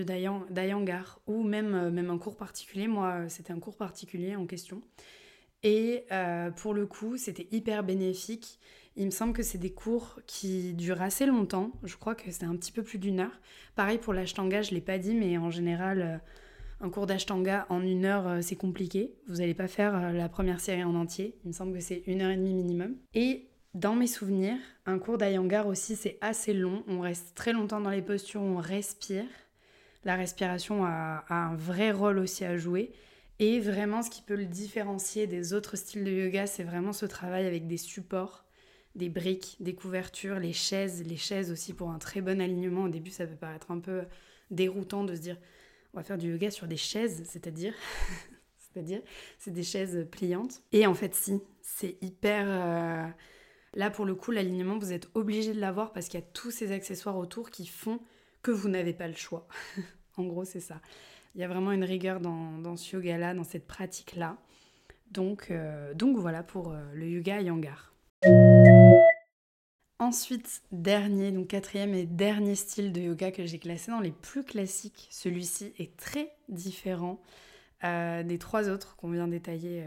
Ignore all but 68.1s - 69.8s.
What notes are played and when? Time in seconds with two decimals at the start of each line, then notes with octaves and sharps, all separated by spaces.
68.24 A#2 F#3 D#5
68.65 E5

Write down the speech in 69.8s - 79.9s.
Ensuite, dernier, donc quatrième et dernier style de yoga que j'ai classé dans les plus classiques. Celui-ci est très différent euh, des trois autres qu'on vient, de